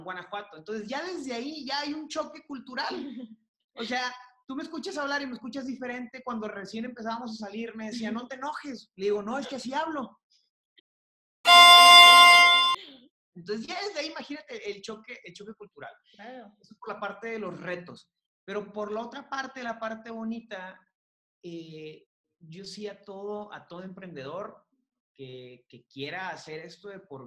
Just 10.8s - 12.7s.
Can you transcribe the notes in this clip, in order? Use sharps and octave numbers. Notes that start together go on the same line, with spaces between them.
F5 C6